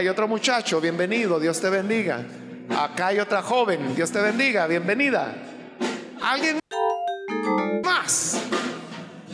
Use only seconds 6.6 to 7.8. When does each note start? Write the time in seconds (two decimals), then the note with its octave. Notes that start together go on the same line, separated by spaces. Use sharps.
6.71 G4 A4 F5 G5 A#5 B5
6.90 F5
7.08 G4
7.28 G#3 A#3 D#4 G#4 A4
7.43 G3 D#4 C5 A5 A#5 D6
7.58 G#3 F4 A4 D5